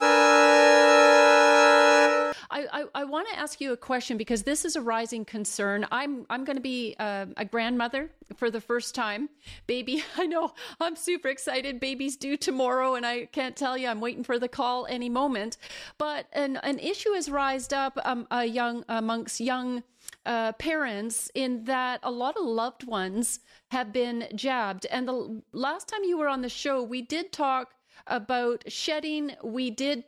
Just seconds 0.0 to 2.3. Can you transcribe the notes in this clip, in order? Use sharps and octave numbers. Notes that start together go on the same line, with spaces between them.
D4 A#4 B4 G#5 E6